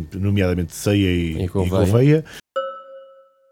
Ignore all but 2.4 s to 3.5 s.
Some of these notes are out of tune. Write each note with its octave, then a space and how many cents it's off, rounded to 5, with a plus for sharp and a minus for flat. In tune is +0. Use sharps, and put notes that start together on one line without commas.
C5 +45 E6 -10